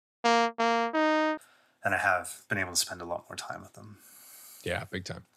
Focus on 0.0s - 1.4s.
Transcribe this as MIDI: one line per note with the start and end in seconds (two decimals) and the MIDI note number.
0.25 0.46 58
0.59 0.89 58
0.94 1.34 63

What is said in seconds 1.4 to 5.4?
and I have been able to spend a lot more time with them. yeah, big time.